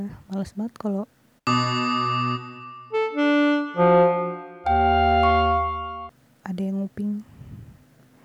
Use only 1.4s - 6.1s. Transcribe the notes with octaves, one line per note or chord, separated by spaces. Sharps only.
B2 D6 D#6
A4
D4
F3 F#4
D#2 F5 G5
C#6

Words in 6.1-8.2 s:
ada yang nguping.